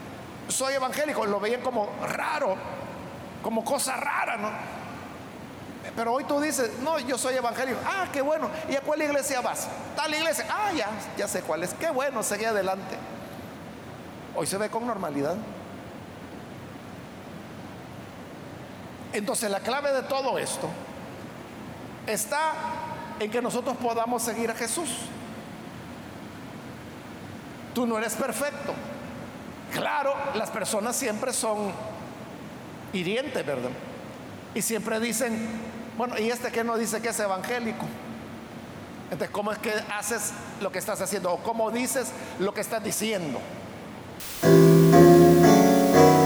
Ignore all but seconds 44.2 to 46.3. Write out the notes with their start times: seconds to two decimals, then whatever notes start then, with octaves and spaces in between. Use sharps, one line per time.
44.43 C#2 C3 E3
44.93 E2 C#3 F3
45.43 C#3 F#3 A3 D4
45.93 F#2 D#3 F#3 B3 E4